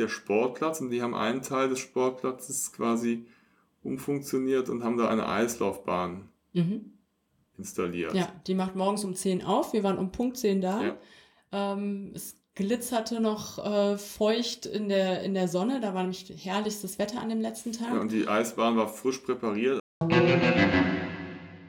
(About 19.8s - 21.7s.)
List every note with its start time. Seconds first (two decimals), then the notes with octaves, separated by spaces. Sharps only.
20.01 E3
20.12 B2 F3
20.28 C3
20.43 B2
20.58 G2
20.73 F#2